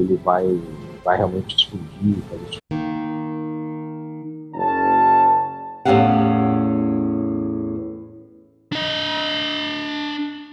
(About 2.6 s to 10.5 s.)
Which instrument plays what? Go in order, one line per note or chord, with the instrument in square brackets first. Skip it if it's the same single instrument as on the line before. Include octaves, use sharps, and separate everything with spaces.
[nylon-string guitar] D#3 A#3
[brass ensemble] F#1 C#4 A5
[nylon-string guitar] E2 A2 C#4 G4 F5 F#5
[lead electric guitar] D4 D#5